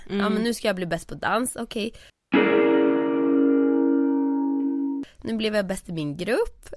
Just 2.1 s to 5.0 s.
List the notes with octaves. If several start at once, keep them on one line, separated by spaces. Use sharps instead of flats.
C#4 E4 G#4 A#4 D5